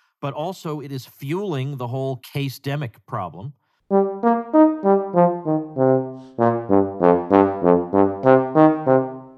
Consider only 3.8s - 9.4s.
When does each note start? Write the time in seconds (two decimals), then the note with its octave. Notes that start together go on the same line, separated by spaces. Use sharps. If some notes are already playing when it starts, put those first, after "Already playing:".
3.91 G3
4.23 A#3
4.54 D#4
4.84 G3
5.15 F3
5.46 D#3
5.77 C3
6.39 A#2
6.70 G2
7.01 F2
7.31 G2
7.63 F2
7.93 G2
8.24 C3
8.55 D#3
8.86 C3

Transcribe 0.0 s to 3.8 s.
but also it is fueling the whole case demic problem